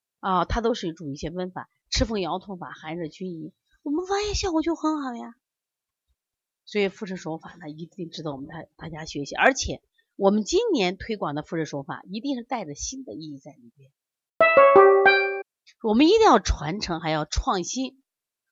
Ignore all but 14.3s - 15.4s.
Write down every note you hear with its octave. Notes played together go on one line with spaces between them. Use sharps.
E5
C#5
G4
G5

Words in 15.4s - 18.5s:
我们一定要传承，还要创新，